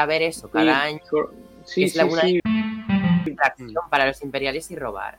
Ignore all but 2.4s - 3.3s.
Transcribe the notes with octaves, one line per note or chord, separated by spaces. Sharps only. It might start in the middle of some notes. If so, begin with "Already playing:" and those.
A3
G3
F3